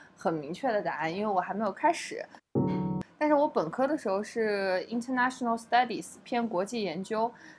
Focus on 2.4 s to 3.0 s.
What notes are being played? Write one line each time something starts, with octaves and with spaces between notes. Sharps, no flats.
E2 D3 F#3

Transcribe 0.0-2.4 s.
很明确的答案，因为我还没有开始。